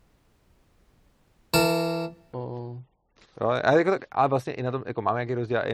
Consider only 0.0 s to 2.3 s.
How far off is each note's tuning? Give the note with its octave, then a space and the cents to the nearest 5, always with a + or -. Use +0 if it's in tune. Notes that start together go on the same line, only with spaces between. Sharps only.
E3 +15 A#4 -25 A5 +0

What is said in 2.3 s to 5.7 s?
Uh, Jo, ale, jako tak, ale vlastně i na tom, jako máme nějaký rozdíl a i